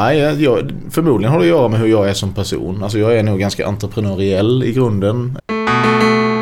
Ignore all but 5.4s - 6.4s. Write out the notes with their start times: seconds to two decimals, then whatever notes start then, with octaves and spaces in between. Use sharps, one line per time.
5.49 A3
5.67 B2
5.84 A3
6.00 A3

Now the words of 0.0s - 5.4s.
Nej, jag, förmodligen har det att göra med hur jag är som person. Alltså jag är nog ganska entreprenöriell i grunden.